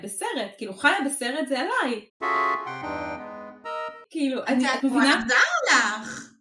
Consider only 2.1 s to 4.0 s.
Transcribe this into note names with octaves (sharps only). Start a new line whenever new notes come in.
C#4 F4 F#4 G#4 A4 E5
C3 F#5 G5 C6
E2 G2 D4 D#4 G5
G#3 B3
A#4 D#5 A#5 E6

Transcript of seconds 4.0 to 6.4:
כאילו, אני, את מבינה? את לך.